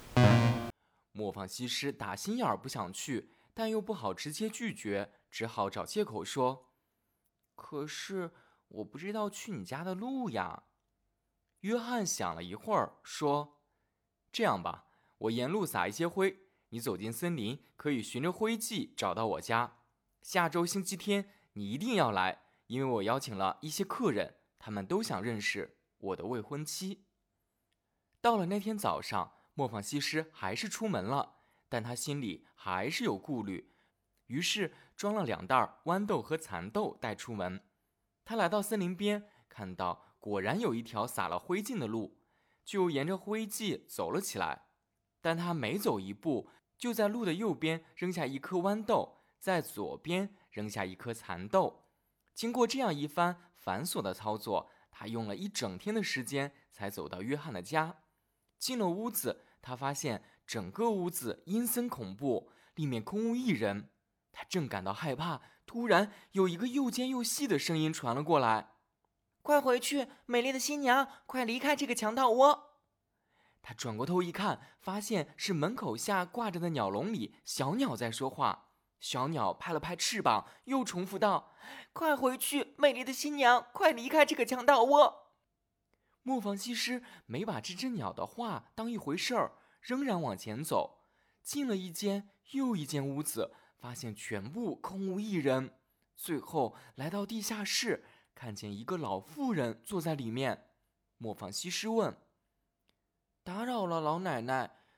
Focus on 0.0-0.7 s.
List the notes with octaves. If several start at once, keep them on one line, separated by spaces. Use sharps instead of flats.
B2
G#2
A#2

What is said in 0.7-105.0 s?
磨坊西施打心眼儿不想去。但又不好直接拒绝，只好找借口说：“可是我不知道去你家的路呀。”约翰想了一会儿，说：“这样吧，我沿路撒一些灰，你走进森林，可以循着灰迹找到我家。下周星期天你一定要来，因为我邀请了一些客人，他们都想认识我的未婚妻。”到了那天早上，磨坊西施还是出门了。但他心里还是有顾虑，于是装了两袋豌豆和蚕豆带出门。他来到森林边，看到果然有一条撒了灰烬的路，就沿着灰烬走了起来。但他每走一步，就在路的右边扔下一颗豌豆，在左边扔下一颗蚕豆。经过这样一番繁琐的操作，他用了一整天的时间才走到约翰的家。进了屋子。他发现整个屋子阴森恐怖，里面空无一人。他正感到害怕，突然有一个又尖又细的声音传了过来：“快回去，美丽的新娘！快离开这个强盗窝！”他转过头一看，发现是门口下挂着的鸟笼里小鸟在说话。小鸟拍了拍翅膀，又重复道：“快回去，美丽的新娘！快离开这个强盗窝！”磨坊西施没把这只鸟的话当一回事儿，仍然往前走，进了一间又一间屋子，发现全部空无一人。最后来到地下室，看见一个老妇人坐在里面。磨坊西施问：“打扰了，老奶奶，